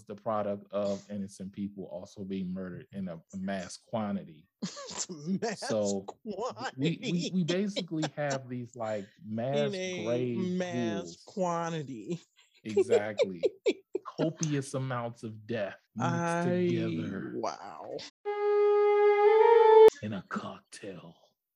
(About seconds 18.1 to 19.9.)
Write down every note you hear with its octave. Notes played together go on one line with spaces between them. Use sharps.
G#4
A4
A#4
A4